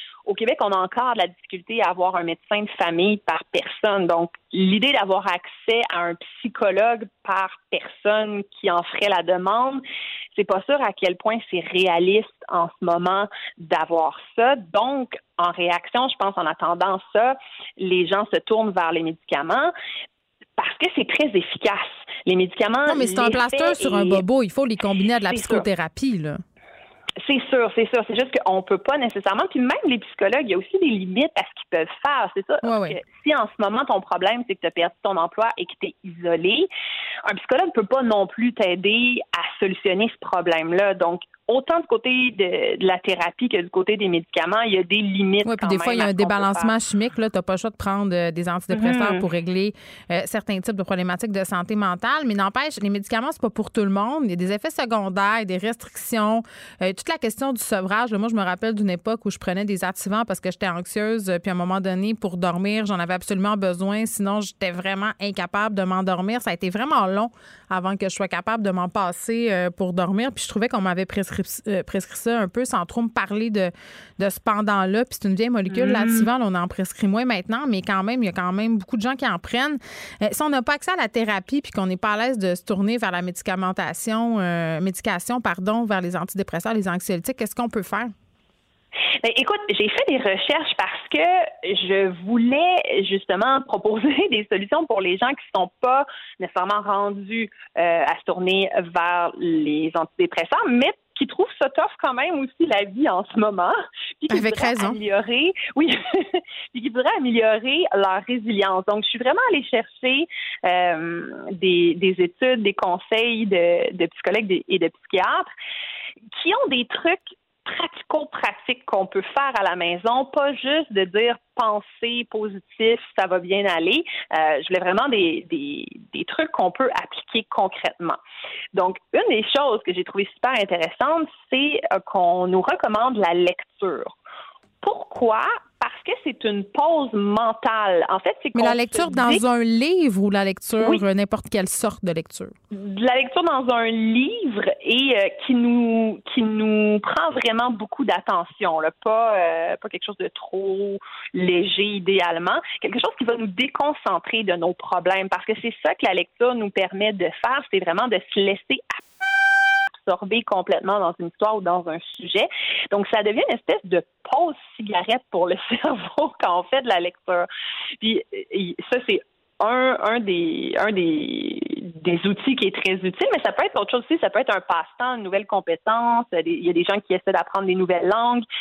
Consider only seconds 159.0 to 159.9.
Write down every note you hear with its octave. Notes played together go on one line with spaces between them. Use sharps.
G5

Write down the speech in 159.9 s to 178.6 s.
absorber complètement dans une histoire ou dans un sujet. Donc ça devient une espèce de pause cigarette pour le cerveau quand on fait de la lecture. Puis ça c'est un, un des un des, des outils qui est très utile, mais ça peut être autre chose aussi, ça peut être un passe-temps, une nouvelle compétence. Il y a des gens qui essaient d'apprendre des nouvelles langues,